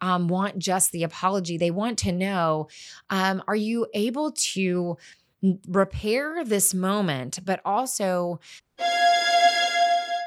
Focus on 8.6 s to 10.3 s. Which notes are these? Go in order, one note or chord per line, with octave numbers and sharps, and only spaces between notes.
F5 G#6